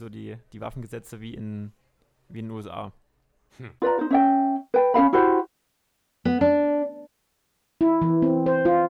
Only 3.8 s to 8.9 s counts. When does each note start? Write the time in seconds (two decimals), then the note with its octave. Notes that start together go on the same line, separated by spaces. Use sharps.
3.82 F4 B4 D5 A#5
3.99 D#4 C5
4.11 C#4 E5 G5
4.74 B4 G5
4.94 C#4 A4 F5 B5
5.13 E4 F#4 G4 C5
6.25 B3
6.41 D4
7.81 E4
8.02 E3
8.22 C4
8.46 C5
8.65 F4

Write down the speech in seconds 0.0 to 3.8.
so die, die Waffengesetze wie in, wie in den USA. Hm,